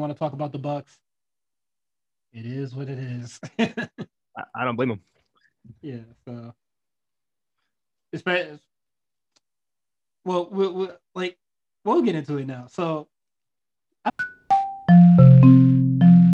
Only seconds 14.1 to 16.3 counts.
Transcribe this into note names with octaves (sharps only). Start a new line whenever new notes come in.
F#6
G5
F3
C3
C4
F3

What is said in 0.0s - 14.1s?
want to talk about the bucks. It is what it is. I, I don't blame him. yeah so. It's well we'll, we'll like we'll get into it now so i